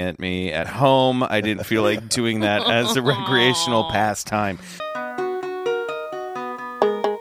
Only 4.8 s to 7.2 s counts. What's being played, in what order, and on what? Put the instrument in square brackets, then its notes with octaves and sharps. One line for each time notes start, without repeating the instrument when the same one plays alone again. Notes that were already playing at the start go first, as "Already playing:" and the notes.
Already playing: [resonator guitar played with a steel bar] D#5
B3
F#4
F#4
A#4
D#5
F#4
B3
B3
[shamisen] G#3 [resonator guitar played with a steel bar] A#4
[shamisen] G#3